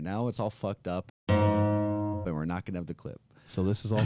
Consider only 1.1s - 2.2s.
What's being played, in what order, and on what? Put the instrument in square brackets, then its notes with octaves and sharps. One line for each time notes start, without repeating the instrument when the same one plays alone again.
[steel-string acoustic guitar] G#2